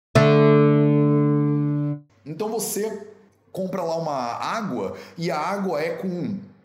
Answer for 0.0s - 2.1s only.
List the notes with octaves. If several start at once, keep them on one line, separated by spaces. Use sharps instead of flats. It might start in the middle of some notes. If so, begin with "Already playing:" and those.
D3 A3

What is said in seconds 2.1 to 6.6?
Então você compra lá uma água e a água é com